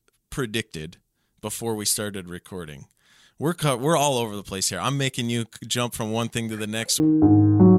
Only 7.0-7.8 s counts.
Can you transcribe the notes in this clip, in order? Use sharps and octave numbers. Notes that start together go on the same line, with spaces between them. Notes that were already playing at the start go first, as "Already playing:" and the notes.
Already playing: D#3
G#2
F#3